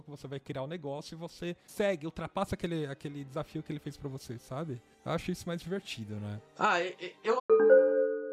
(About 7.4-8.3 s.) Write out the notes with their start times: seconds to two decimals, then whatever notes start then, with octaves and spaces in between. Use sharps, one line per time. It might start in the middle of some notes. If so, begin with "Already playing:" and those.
7.50 A4
7.60 D4
7.70 C5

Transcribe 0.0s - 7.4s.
que você vai criar um negócio e você segue, ultrapassa aquele, aquele desafio que ele fez para você, sabe? Eu acho isso mais divertido, né? Ah, eu